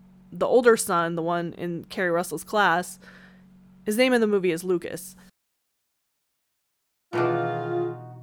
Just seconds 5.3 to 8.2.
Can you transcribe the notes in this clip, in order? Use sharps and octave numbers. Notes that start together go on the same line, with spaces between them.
B2 D#3 E3 G#3 D4 D#4 F4 F#4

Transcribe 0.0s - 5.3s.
the older son, the one in Keri Russell's class, his name in the movie is Lucas.